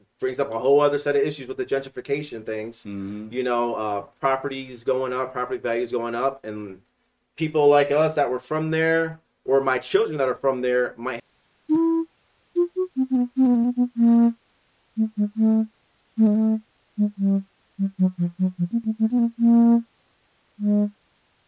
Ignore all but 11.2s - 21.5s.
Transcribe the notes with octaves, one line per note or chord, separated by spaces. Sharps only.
D#4
E4
F4
F#4
C4
C4
B3
C4
B3
A#3
B3
B3
A#3
A3
G#3
A3
A3
G#3
A3
G#3
G3
G3
F#3
F3
F#3
F3
A#3
A3
A3
B3
A#3
A#3
G#3